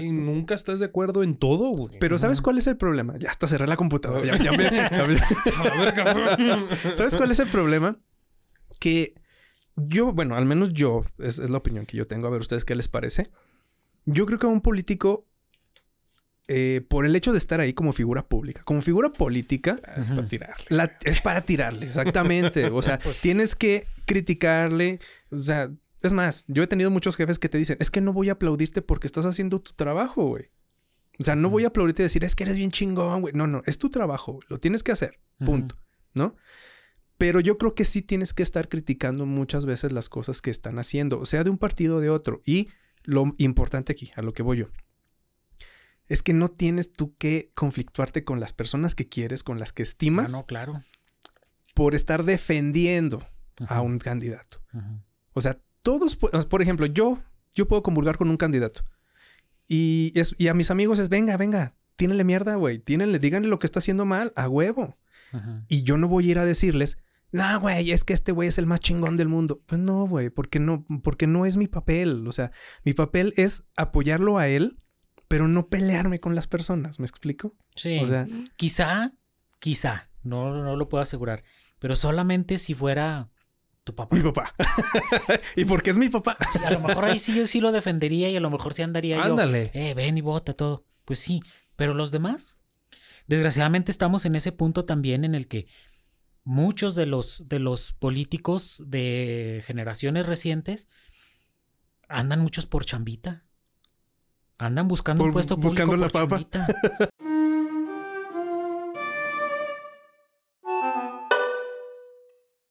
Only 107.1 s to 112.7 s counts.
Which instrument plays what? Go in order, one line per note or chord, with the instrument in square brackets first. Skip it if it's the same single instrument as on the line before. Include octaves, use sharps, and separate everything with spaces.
[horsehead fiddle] D#4
G4
F4
D5
[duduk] F#4 [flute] A5
[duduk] C4
B3
[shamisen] B4 D5 B5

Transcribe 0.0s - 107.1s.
Nunca estás de acuerdo en todo, güey. Pero ¿sabes cuál es el problema? Ya hasta cerré la computadora. Ya- ya me- ya me- A ver, cabrón. ¿Sabes cuál es el problema? Que yo, bueno, al menos yo, es, es la opinión que yo tengo, a ver ustedes qué les parece. Yo creo que a un político, eh, por el hecho de estar ahí como figura pública, como figura política, Es para tirarle. la- es para tirarle, exactamente. O sea, tienes que criticarle. O sea, es más, yo he tenido muchos jefes que te dicen, es que no voy a aplaudirte porque estás haciendo tu trabajo, güey. O sea, no voy a aplaudirte y decir, es que eres bien chingón, güey. No, no, es tu trabajo, güey. Lo tienes que hacer. Punto. ¿No? Pero yo creo que sí tienes que estar criticando muchas veces las cosas que están haciendo, sea de un partido o de otro. Y lo importante aquí, a lo que voy yo, es que no tienes tú que conflictuarte con las personas que quieres, con las que estimas, no, claro. por estar defendiendo a un candidato. Ajá. O sea, todos, por ejemplo, yo, yo puedo comulgar con un candidato. Y, es, y a mis amigos es, venga, venga, tírenle mierda, güey. Tírenle, díganle lo que está haciendo mal, a huevo. Ajá. Y yo no voy a ir a decirles, no, güey, es que este güey es el más chingón del mundo. Pues no, güey, porque no, porque no es mi papel. O sea, mi papel es apoyarlo a él, pero no pelearme con las personas. ¿Me explico? Sí. O sea, quizá, quizá, no, no lo puedo asegurar, pero solamente si fuera tu papá. mi papá. y porque es mi papá. Sí, a lo mejor ahí sí yo sí lo defendería y a lo mejor sí andaría yo. Ándale. Eh, ven y vota todo. Pues sí, pero los demás. Desgraciadamente estamos en ese punto también en el que muchos de los, de los políticos de generaciones recientes andan muchos por chambita. Andan buscando un puesto público buscando la por papa. chambita.